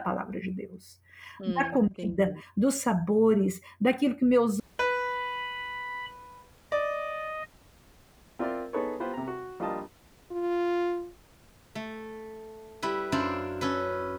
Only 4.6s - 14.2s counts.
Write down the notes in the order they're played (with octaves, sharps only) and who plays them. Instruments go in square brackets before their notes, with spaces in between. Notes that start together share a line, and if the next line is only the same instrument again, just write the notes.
[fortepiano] B4 [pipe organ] B5
[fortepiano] D5 [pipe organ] D#5
[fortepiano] C4 F4 A#4 D5 E5 C6
B3 D#4 G#4 A4 B4 C#5
B3 F4 G4 B4 C5
C3 A#5
F#4
A#1 G3 F4 D#5 A5
[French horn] F4
[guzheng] A3
G3 E4 B4
F#2 D4 E4 C5 D5 F5
C#4 A4 B4